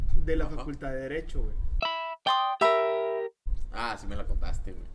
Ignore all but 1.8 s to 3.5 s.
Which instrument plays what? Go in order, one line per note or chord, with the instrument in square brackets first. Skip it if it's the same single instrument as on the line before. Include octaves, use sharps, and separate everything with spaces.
[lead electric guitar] E5 B5
[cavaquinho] D5 C6 D#6 [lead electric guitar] G5
[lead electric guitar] G4 A#4 [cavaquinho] E5 B5